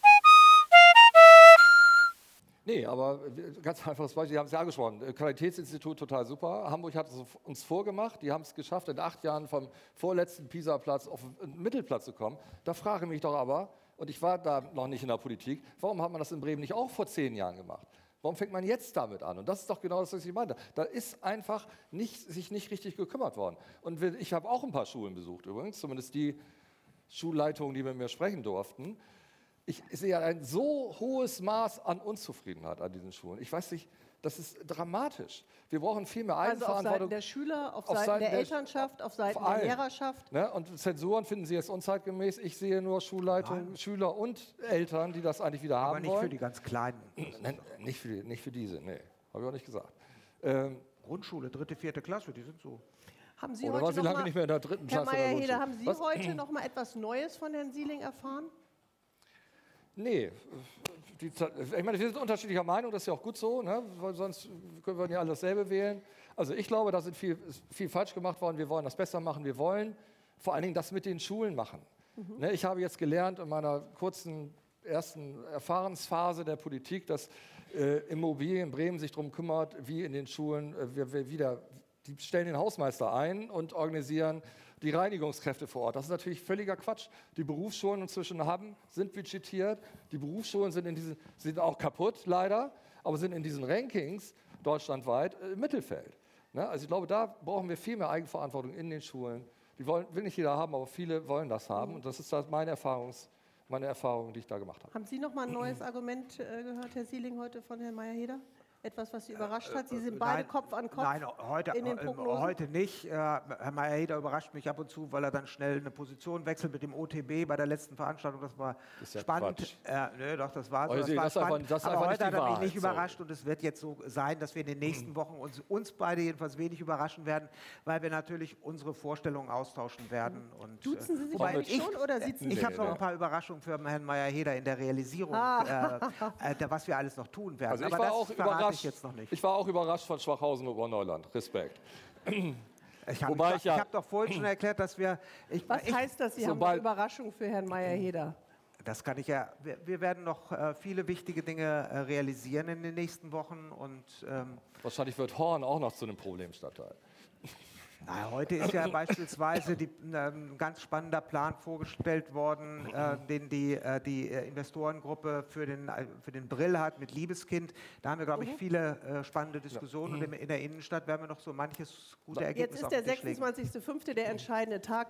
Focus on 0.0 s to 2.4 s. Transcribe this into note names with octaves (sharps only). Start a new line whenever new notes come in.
G#5
D#6
F5
A#5
E5
F6